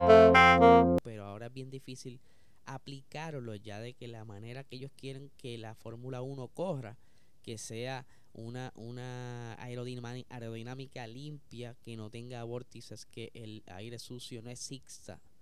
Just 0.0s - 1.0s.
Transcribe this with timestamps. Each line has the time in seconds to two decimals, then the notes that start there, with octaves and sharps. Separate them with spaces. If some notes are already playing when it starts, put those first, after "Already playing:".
Already playing: F2 F3
0.09 A3
0.35 C4
0.61 A#3